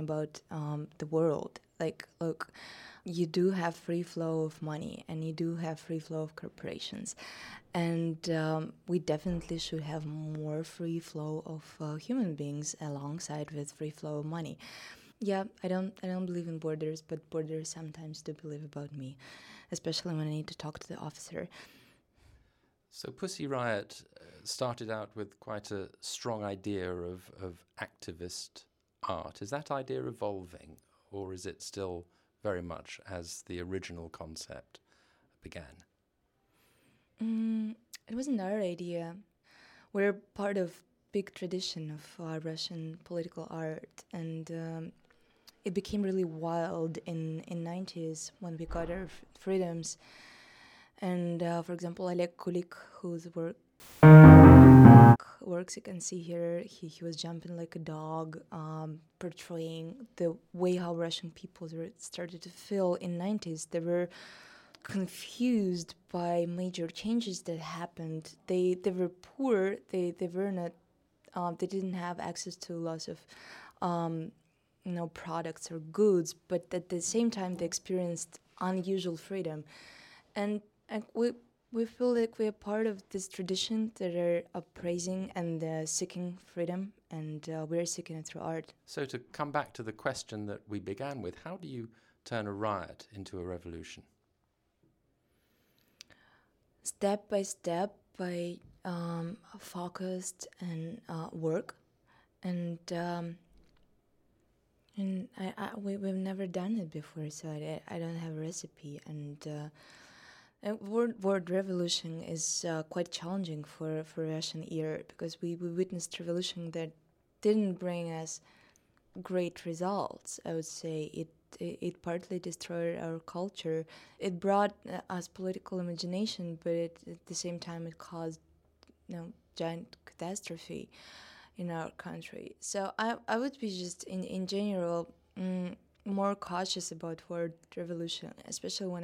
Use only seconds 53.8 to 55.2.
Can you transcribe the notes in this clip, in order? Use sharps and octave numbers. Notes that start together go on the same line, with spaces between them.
D#3
F2
C3
C3
A#2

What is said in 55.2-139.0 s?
works you can see here, he, he was jumping like a dog, um, portraying the way how Russian people started to feel in 90s. They were confused by major changes that happened. They they were poor. They they were not. Um, they didn't have access to lots of. Um, you know products or goods but at the same time they experienced unusual freedom and, and we we feel like we are part of this tradition that are appraising and uh, seeking freedom, and uh, we're seeking it through art. So, to come back to the question that we began with, how do you turn a riot into a revolution? Step by step, by um, focused and uh, work, and um, and I, I, we we've never done it before, so I, I don't have a recipe and uh, word, word revolution is uh, quite challenging for, for Russian ear because we, we witnessed revolution that didn't bring us great results. I would say it it, it partly destroyed our culture. It brought uh, us political imagination, but it, at the same time it caused you know giant catastrophe in our country. So I I would be just in in general. Mm, more cautious about word revolution, especially when